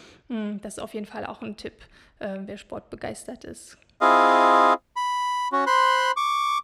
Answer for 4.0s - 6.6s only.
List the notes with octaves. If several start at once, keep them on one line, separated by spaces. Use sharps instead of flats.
C4 E4 F4 G#4 D#5 F5
B5
C#4 F#4
C5 B5 C6 F#6
C#6 D6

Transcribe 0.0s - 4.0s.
Hm, das ist auf jeden Fall auch ein Tipp, äh, wer sportbegeistert ist.